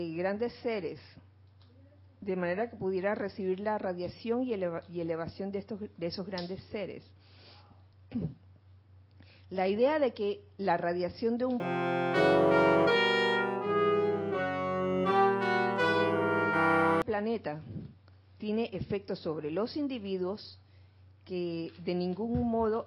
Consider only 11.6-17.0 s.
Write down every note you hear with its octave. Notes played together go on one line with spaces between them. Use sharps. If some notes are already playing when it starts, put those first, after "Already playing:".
Already playing: C3 F3
F#2 C#3 E3 G3 F#4
A#4
B2 G3 A#4
G#2 E3 G3 G#4
F#2 C#3 F#3 F#4
A#2 G3 G4
F#4
G#2 E3 G3 B4
A#4
G2 E3 G3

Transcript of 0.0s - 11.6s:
grandes seres, de manera que pudiera recibir la radiación y, y elevación de, estos, de esos grandes seres. La idea de que la radiación de un